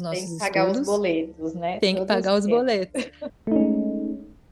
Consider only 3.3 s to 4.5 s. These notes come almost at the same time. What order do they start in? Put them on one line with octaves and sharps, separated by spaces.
A3 D#4 C#4 G#3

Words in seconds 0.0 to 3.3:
nossos. Tem que pagar estudos, os boletos, né? Tem que pagar os boletos.